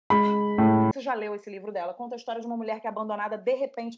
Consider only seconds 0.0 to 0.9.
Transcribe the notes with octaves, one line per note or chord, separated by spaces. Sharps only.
G#3 B5
A2